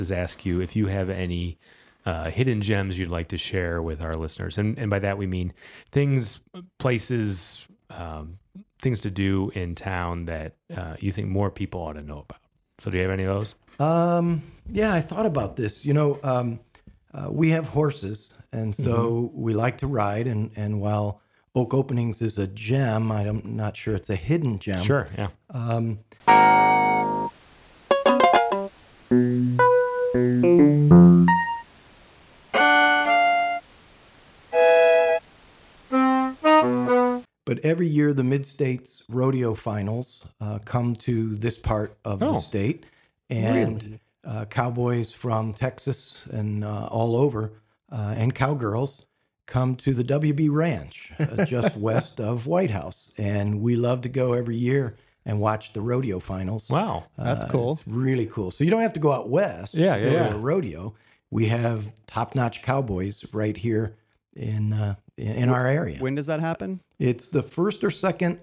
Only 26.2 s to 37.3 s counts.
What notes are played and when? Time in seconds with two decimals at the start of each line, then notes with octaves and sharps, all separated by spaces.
26.28 G#1 A#3 A#4 F#5 A#5
27.91 C#5
28.06 B3 C#4 C#5
28.20 C5 F5
28.33 A#4 F5 G#5
28.52 G3
29.11 B2
29.59 B4
30.14 B2
30.43 F3
30.59 D3
30.91 F2
31.28 A#5
32.54 D4 F#5
33.06 F5
34.54 B4 E5 G#5
35.92 C4
36.43 D#4
36.62 B2
36.87 B3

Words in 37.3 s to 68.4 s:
but every year, the Mid States Rodeo Finals uh, come to this part of Oh. the state, and uh, cowboys from Texas and uh, all over, uh, and cowgirls come to the WB Ranch uh, just west of White House, and we love to go every year and watch the rodeo finals. Wow. That's Uh, cool. It's really cool. So you don't have to go out west. Yeah, to yeah, go yeah. to a rodeo. We have top-notch cowboys right here in uh, in, in our area. When does that happen? It's the first or second